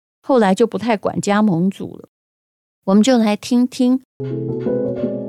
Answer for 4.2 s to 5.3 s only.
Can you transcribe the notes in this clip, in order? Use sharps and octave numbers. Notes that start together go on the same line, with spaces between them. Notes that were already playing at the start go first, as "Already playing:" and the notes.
Already playing: C3 G#4
E3 A3
B2 A4
G#3 C4 B4
B2 C#5
D5
G#3 C4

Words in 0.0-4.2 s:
后来就不太管加盟主了，我们就来听听